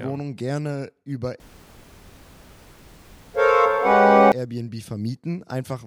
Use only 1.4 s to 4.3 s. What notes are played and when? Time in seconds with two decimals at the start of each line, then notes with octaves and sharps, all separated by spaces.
3.37 A4 A#4 C5 C#5 F5
3.83 G#3 C#4 G4 B4 F#5